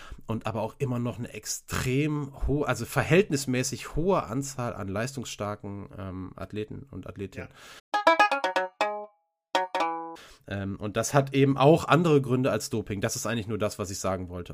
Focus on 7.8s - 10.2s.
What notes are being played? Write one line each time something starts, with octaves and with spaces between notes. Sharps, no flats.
G#4
E4
G#4
C#4
F#3
F#3
G#3
F#3
F#3
E3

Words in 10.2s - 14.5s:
Ja. Ähm, und das hat eben auch andere Gründe als Doping. Das ist eigentlich nur das, was ich sagen wollte.